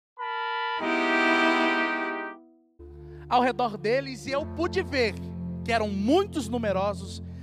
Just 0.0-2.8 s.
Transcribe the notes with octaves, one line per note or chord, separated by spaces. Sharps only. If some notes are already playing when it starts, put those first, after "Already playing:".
A#4 A5 B5
G#3 B3 D#4 E4 G4